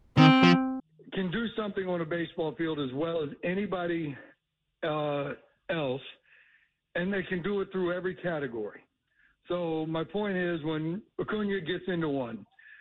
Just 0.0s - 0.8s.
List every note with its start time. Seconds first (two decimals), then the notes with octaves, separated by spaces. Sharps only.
0.17 D#3 C4
0.43 F3